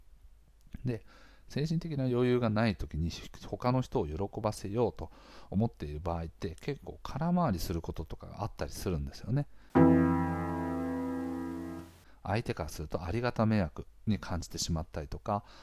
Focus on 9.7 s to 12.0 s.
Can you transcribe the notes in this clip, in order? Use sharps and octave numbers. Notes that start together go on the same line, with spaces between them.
F2 E3